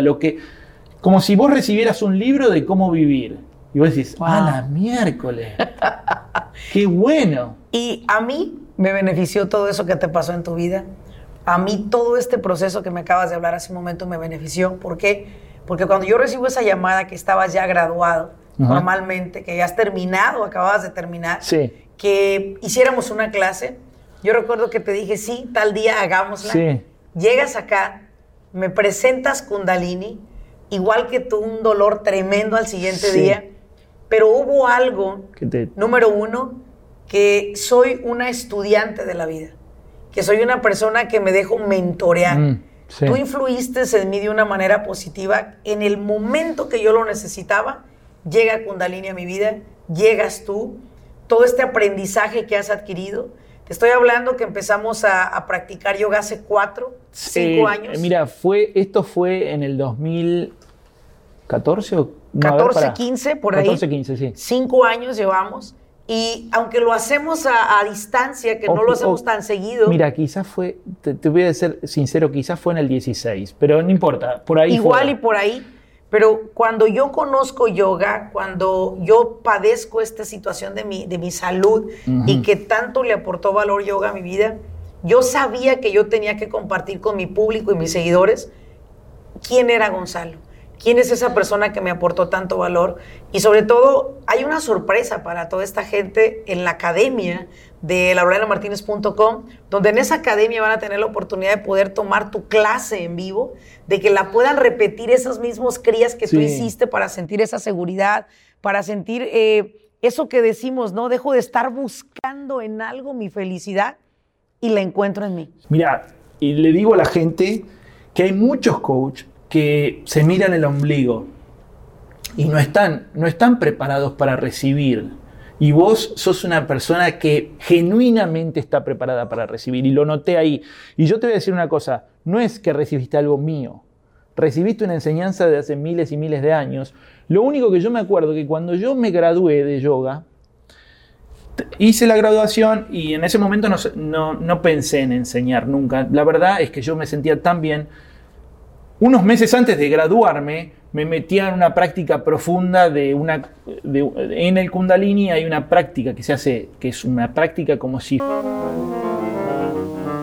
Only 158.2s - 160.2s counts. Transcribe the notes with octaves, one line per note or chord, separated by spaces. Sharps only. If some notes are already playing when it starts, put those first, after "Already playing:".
Already playing: C#4
G#3
G#3 C4
E2
F3 B3
A#3
F3 A3
A2
D#3 G3
C#3
F#2
F#2
F#2
D3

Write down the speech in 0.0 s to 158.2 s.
Lo que, como si vos recibieras un libro de cómo vivir. Y vos decís, ¡ah, la miércoles! ¡Qué bueno! Y a mí me benefició todo eso que te pasó en tu vida. A mí todo este proceso que me acabas de hablar hace un momento me benefició. ¿Por qué? Porque cuando yo recibo esa llamada que estabas ya graduado normalmente, que ya has terminado, acababas de terminar, que hiciéramos una clase, yo recuerdo que te dije, sí, tal día hagámosla. Llegas acá, me presentas Kundalini, igual que tú, un dolor tremendo al siguiente día pero hubo algo, número uno, que soy una estudiante de la vida, que soy una persona que me dejo mentorear. Mm, Tú influiste en mí de una manera positiva. En el momento que yo lo necesitaba, llega Kundalini a mi vida, llegas tú, todo este aprendizaje que has adquirido. Te estoy hablando que empezamos a, practicar yoga hace cuatro, cinco años. Mira, fue, esto fue en el 2014 o 14, 15, por ahí. 14, 15, sí. Cinco años llevamos. Y aunque lo hacemos a, distancia, que no lo hacemos tan seguido. Mira, quizás fue, te, voy a ser sincero, quizás fue en el 16, pero no importa, por ahí Igual y por ahí. Pero cuando yo conozco yoga, cuando yo padezco esta situación de mi, de mi salud y que tanto le aportó valor yoga a mi vida, yo sabía que yo tenía que compartir con mi público y mis seguidores quién era Gonzalo quién es esa persona que me aportó tanto valor y sobre todo hay una sorpresa para toda esta gente en la academia de laurenamartinez.com, donde en esa academia van a tener la oportunidad de poder tomar tu clase en vivo, de que la puedan repetir esos mismos crías que tú hiciste para sentir esa seguridad, para sentir eh, eso que decimos, ¿no? Dejo de estar buscando en algo mi felicidad y la encuentro en mí. Mira, y le digo a la gente que hay muchos coaches que se miran el ombligo y no están, no están preparados para recibir. Y vos sos una persona que genuinamente está preparada para recibir. Y lo noté ahí. Y yo te voy a decir una cosa, no es que recibiste algo mío. Recibiste una enseñanza de hace miles y miles de años. Lo único que yo me acuerdo que cuando yo me gradué de yoga, hice la graduación y en ese momento no, no, pensé en enseñar nunca. La verdad es que yo me sentía tan bien. Unos meses antes de graduarme, me metía en una práctica profunda de una... en el kundalini hay una práctica que se hace, que es una práctica como si